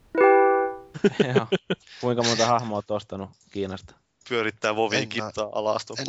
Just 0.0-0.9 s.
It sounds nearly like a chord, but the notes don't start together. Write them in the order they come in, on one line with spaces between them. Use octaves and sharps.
E4 B4 G4 G5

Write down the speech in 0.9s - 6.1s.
Joo. Kuinka monta hahmoa olet ostanut Kiinasta? Pyörittää Vovin kittaa alaston. En